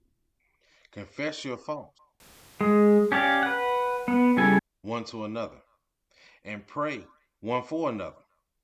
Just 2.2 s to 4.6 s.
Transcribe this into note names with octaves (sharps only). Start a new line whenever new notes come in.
G#3
C#4 G4 D5 F5
B4 F#5
B3
C#3 G3 E4 A4 G#5